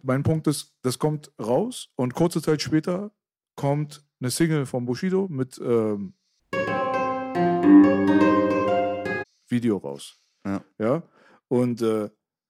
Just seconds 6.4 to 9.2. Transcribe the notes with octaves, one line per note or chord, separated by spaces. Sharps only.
C#5
C4
C5
F3
G2
C#5
D#4
C5
C5
F5
G#4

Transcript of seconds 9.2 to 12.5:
Video raus. Ja. ja? Und äh,